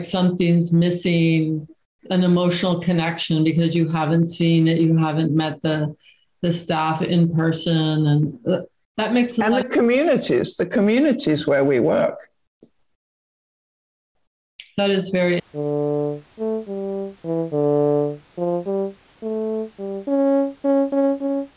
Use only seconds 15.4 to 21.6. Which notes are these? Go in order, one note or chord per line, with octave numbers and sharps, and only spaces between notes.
D3
A3
G3
E3
D3
F3
G3
A3
G3
C#4
C#4
C#4
C#4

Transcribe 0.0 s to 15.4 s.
something's missing, an emotional connection because you haven't seen it, you haven't met the the staff in person and uh, that makes and the communities the communities where we work. That is very